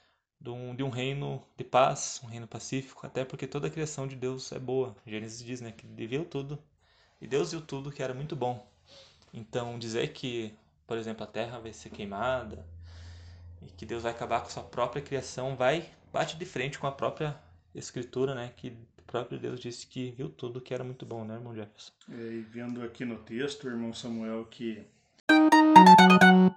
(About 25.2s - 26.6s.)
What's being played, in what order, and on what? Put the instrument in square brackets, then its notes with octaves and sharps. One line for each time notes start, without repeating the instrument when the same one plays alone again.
[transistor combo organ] D#4 [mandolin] G5
[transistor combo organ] D#4 [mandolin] A#5
[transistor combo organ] F#3 [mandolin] A#5
[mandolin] A5
[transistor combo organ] F#3 [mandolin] F#5
[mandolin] D#5
[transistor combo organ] F#3 [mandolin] F#5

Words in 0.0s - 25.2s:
de um, de um reino de paz, um reino pacífico, até porque toda a criação de Deus é boa. Gênesis diz, né, que Ele viu tudo e Deus viu tudo que era muito bom. Então, dizer que, por exemplo, a terra vai ser queimada e que Deus vai acabar com sua própria criação, vai bate de frente com a própria escritura, né, que o próprio Deus disse que viu tudo que era muito bom, né, irmão Jefferson? É, e vendo aqui no texto, irmão Samuel, que